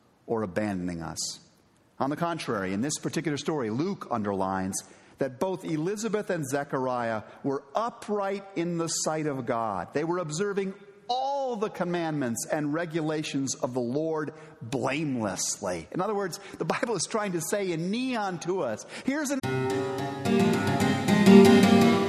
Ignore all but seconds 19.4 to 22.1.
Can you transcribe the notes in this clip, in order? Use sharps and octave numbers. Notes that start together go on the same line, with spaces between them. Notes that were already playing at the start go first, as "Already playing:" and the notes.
C3
C#3
C#3
G3 A#3
F3 G#3
C3
C#3
G#3 C4
F3 G#3
G3 A#3
G#3 C4
G3 A#3
E3 G3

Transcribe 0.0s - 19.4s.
or abandoning us. On the contrary, in this particular story, Luke underlines that both Elizabeth and Zechariah were upright in the sight of God. They were observing all the commandments and regulations of the Lord blamelessly. In other words, the Bible is trying to say in neon to us here's an